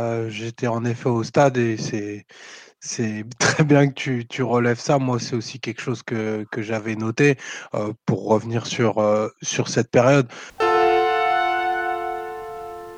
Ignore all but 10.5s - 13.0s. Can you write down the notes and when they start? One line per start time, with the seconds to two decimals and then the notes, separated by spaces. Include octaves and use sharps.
10.60 F4 A4 F#5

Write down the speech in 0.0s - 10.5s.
j'étais en effet au stade et c'est c'est très bien que tu, tu relèves ça. Moi, c'est aussi quelque chose que, que j'avais noté euh, pour revenir sur, euh, sur cette période.